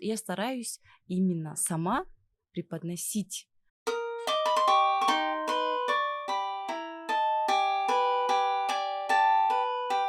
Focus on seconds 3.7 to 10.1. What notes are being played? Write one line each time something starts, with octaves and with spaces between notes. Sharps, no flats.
A#4 D#6
D#5 D6
B5
C6
G4 C#6
C#6
D#4 C6
B4 C6
D5 C#6
G4 B5
E4 A#5
D#5 A5
G4 G#5
B4 G#5
G4 G#5
D5 G#5
G4 A5
B4
G4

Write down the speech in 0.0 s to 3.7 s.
я стараюсь именно сама преподносить